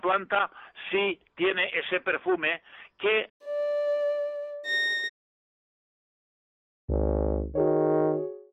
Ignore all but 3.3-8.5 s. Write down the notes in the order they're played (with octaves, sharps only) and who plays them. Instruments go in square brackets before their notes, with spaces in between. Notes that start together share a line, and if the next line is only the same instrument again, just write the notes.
[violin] D5
A#6
[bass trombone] G#1 [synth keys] C#2
[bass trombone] D#3 [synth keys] F#4 G#4 C#5